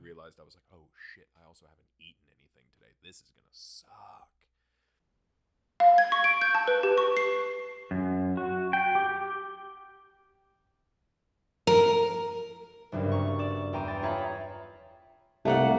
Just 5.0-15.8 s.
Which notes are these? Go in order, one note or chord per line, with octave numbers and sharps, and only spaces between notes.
F5
G#6
C#6
D7
G6
A5
B4
G4
C#6
C7
F#2
F#4
G5
G4
A#4
F#1 C2 G2
A#5 C#6
D5 D6 E7
E2 G5 A#5 C6 D#7
G5 A6
F4 G#4 C#5 E5 A#5 B5
C2 A3 A#3 F#5